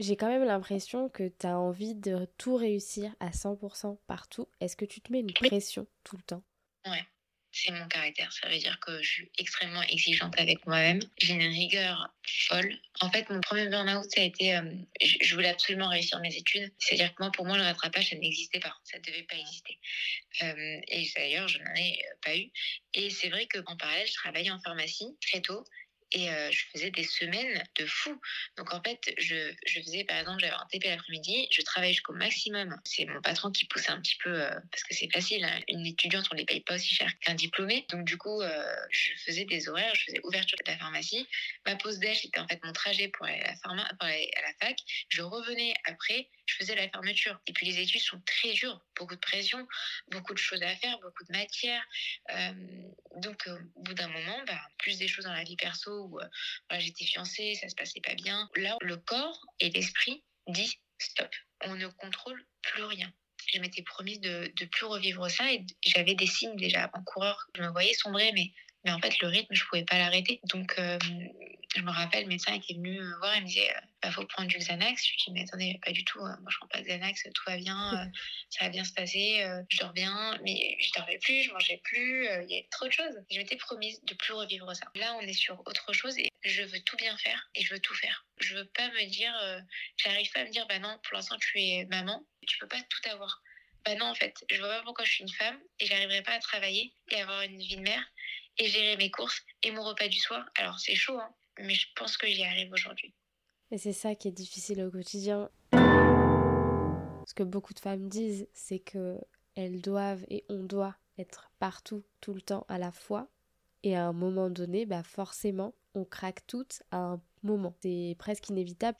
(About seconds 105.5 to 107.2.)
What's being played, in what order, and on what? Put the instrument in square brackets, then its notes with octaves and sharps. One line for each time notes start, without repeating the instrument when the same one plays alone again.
[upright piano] F1 A6 [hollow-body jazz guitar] D#3 B3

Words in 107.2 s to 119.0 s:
Ce que beaucoup de femmes disent, c'est que elles doivent et on doit être partout, tout le temps, à la fois. Et à un moment donné, bah forcément, on craque toutes à un moment. C'est presque inévitable.